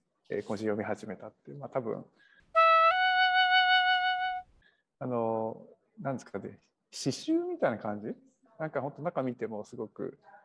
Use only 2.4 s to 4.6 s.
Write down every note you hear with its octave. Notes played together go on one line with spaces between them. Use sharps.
E5
F#5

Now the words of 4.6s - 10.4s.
あのなんですかね詩集みたいな感じ？なんか本当中見てもすごく